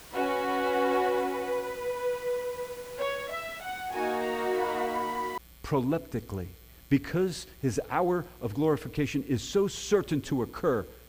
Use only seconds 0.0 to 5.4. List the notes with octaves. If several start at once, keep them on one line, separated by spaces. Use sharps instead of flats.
C#4 F#4 B4
C#5
E5
F#5
A#3 D#4 F#4 G#5
A#5
B5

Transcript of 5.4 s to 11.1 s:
proleptically because his hour of glorification is so certain to occur,